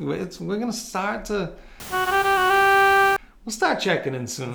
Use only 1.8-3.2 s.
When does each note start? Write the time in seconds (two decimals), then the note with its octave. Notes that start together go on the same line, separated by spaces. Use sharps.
1.92 F#4
2.06 F#4
2.11 G4
2.24 G4
2.37 F#4
2.50 G4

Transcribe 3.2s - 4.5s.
We'll start checking in soon.